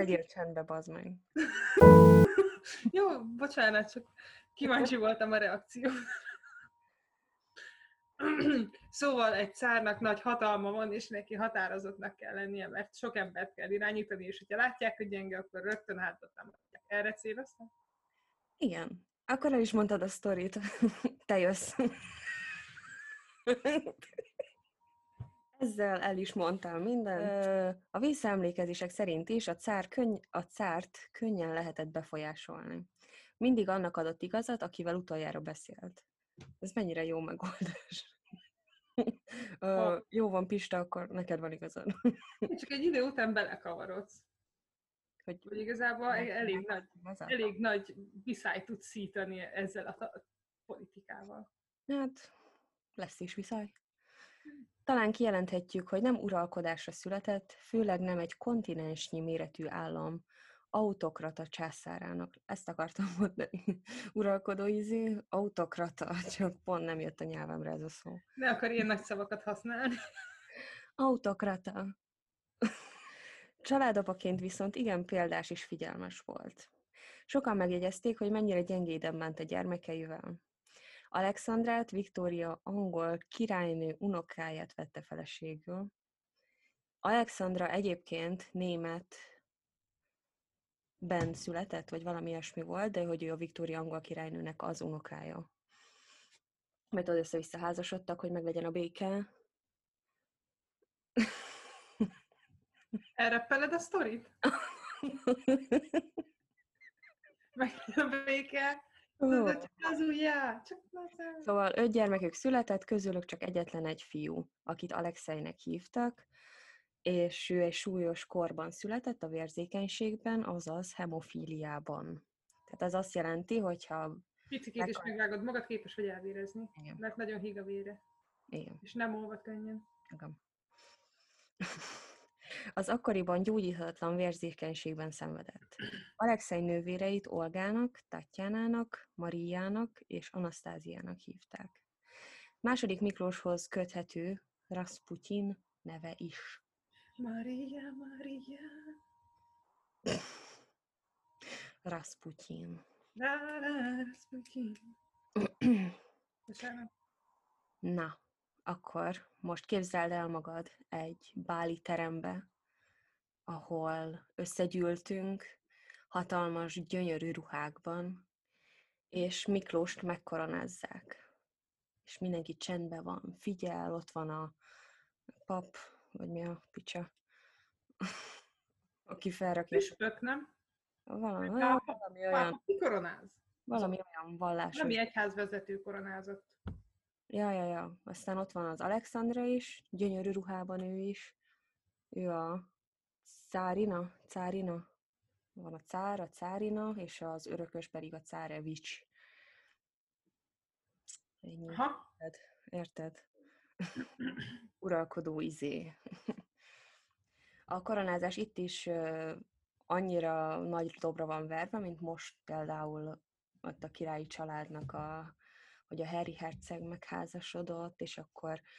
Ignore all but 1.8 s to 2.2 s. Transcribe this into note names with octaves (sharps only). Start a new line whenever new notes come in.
F#2 E3 A3 B4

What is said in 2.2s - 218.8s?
Jó, bocsánat, csak kíváncsi voltam a reakció. szóval egy cárnak nagy hatalma van, és neki határozottnak kell lennie, mert sok embert kell irányítani, és hogyha látják, hogy gyenge, akkor rögtön hátat támadják. Erre céloztam? Igen. Akkor el is mondtad a sztorit. Te jössz. Ezzel el is mondtam mindent. A visszaemlékezések szerint is a, cár könny- a cárt könnyen lehetett befolyásolni. Mindig annak adott igazat, akivel utoljára beszélt. Ez mennyire jó megoldás. Ö, jó van, Pista, akkor neked van igazad. Csak egy idő után belekavarodsz. Hogy Hogy igazából egy elég nagy, igazad? elég nagy viszály tudsz szítani ezzel a politikával. Hát, lesz is viszály. Talán kijelenthetjük, hogy nem uralkodásra született, főleg nem egy kontinensnyi méretű állam autokrata császárának. Ezt akartam mondani. Uralkodó izé, autokrata, csak pont nem jött a nyelvemre ez a szó. Ne akar ilyen nagy szavakat használni. Autokrata. Családapaként viszont igen példás és figyelmes volt. Sokan megjegyezték, hogy mennyire gyengéden ment a gyermekeivel. Alexandrát Viktória angol királynő unokáját vette feleségül. Alexandra egyébként német ben született, vagy valami ilyesmi volt, de hogy ő a Viktória angol királynőnek az unokája. Mert ott össze-vissza házasodtak, hogy meglegyen a béke. Elreppeled a sztorit? Meg a béke? Csak az ujjá, csak az Szóval öt gyermekük született, közülük csak egyetlen egy fiú, akit Alexeinek hívtak, és ő egy súlyos korban született a vérzékenységben, azaz hemofíliában. Tehát ez azt jelenti, hogyha... Picikét is Meghal- megvágod magad, képes vagy elvérezni. Igen, Mert nagyon híg a vére. igen. És nem olvad könnyen. Igen. Az akkoriban gyógyíthatatlan vérzékenységben szenvedett. Alexei nővéreit Olgának, Tatjánának, Mariának és Anasztáziának hívták. Második Miklóshoz köthető Rasputin neve is. Maria, Maria. Rasputin. Rá, rá, Rasputin. Bocsánat. Na, akkor most képzeld el magad egy báli terembe, ahol összegyűltünk, hatalmas, gyönyörű ruhákban, és Miklóst megkoronázzák. És mindenki csendben van, figyel, ott van a pap, vagy mi a picsa, aki felrakja. Püspök, nem? Valami, Pápa- valami olyan, Pápa ki koronáz? valami olyan vallásos. Nem egyházvezető koronázott. Ja, ja, ja. Aztán ott van az Alexandra is, gyönyörű ruhában ő is. Ő a Cárina, Cárina. Van a cár, a Cárina, és az örökös pedig a Cárevics. Ennyi. Aha. Érted? Érted? Uralkodó izé. A koronázás itt is annyira nagy dobra van verve, mint most például ott a királyi családnak a hogy a Harry herceg megházasodott, és akkor